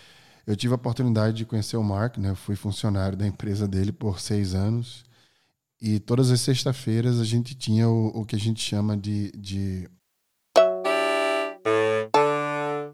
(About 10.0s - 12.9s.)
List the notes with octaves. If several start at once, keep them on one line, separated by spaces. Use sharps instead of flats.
F#3 E5
D4 E4 G4
A2
D3 A4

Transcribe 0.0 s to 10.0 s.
eu tive a oportunidade de conhecer o Mark, né? Eu fui funcionário da empresa dele por seis anos E todas as sextas-feiras a gente tinha o, o, que a gente chama de, de